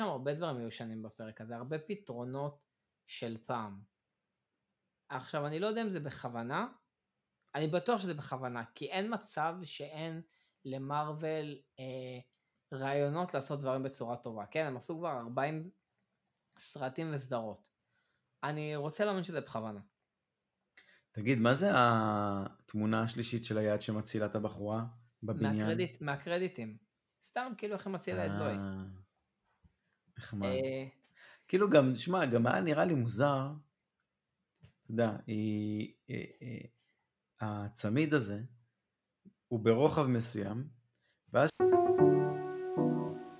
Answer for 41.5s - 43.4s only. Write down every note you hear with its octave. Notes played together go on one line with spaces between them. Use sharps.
F#4
F4
F#4
D3 F#3 D4 F4 F#4
D#3 F#3 B3 D4 F4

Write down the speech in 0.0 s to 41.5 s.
שם הרבה דברים מיושנים בפרק הזה, הרבה פתרונות של פעם. עכשיו, אני לא יודע אם זה בכוונה, אני בטוח שזה בכוונה, כי אין מצב שאין למרוויל אה, רעיונות לעשות דברים בצורה טובה. כן, הם עשו כבר 40 סרטים וסדרות. אני רוצה להאמין שזה בכוונה. תגיד, מה זה התמונה השלישית של היד שמצילה את הבחורה בבניין? מהקרדיט, מהקרדיטים. סתם כאילו איך היא מצילה את זוהי. אה, נחמד. אה, כאילו גם, שמע, גם היה נראה לי מוזר, אתה יודע, אה, הצמיד הזה, הוא ברוחב מסוים, ואז